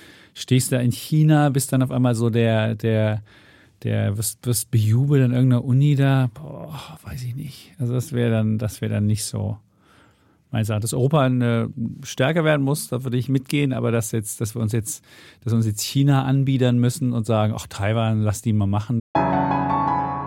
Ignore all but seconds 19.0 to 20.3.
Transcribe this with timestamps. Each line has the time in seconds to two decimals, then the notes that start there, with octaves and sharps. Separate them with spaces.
19.15 E2 C#3 F#3 E5 G#5
19.33 F#5 A5
19.51 G#5 B5
19.70 A5 C#6
19.88 G#5 B5